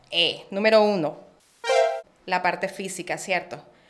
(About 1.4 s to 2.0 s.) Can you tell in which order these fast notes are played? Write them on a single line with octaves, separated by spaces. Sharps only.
A#4 G5 C5 F5 E5